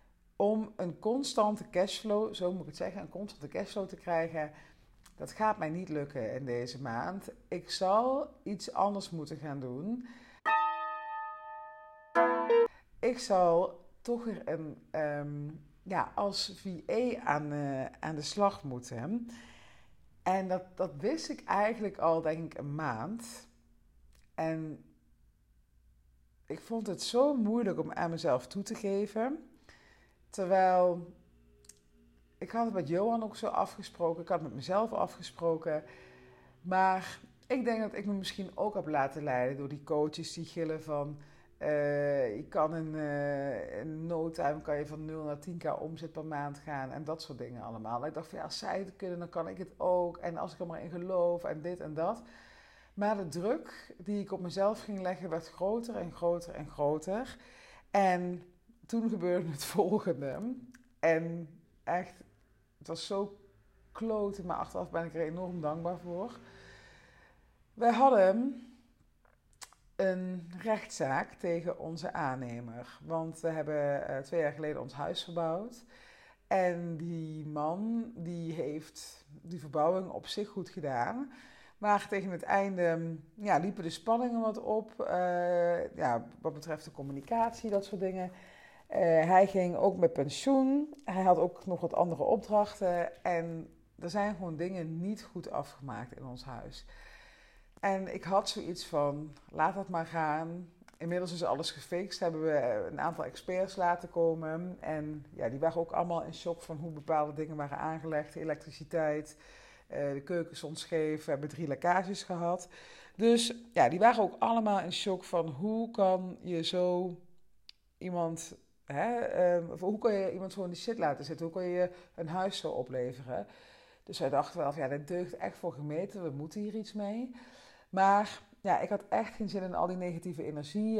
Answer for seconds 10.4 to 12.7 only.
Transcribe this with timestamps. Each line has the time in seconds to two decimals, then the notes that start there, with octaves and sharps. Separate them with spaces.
10.46 D#5 A5 D#6
12.15 A3 B3 E4
12.49 A#4